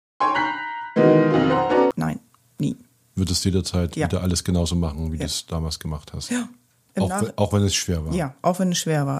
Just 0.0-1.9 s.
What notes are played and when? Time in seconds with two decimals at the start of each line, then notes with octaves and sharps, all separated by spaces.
0.20 C#5 G5 G#5 C6
0.35 A#5 B5 F#6 G6 B6 C7
0.96 B2 D#3 E3 G#3 B3
1.31 B1 F2 D#3 F3 F4
1.50 C5 F#5 A#5
1.69 B3 C#4 F#4 A4 D5 A#5